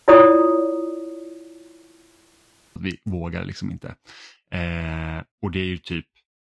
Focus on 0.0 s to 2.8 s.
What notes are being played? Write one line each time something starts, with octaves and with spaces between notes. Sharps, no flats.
E4 F4 C#5 D5 A#5 D#6